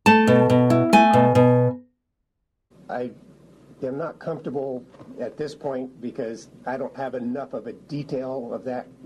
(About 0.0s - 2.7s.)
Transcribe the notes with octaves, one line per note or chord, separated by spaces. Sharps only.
A3 A5
B2
B2
E4
A3 G#5
B2
B2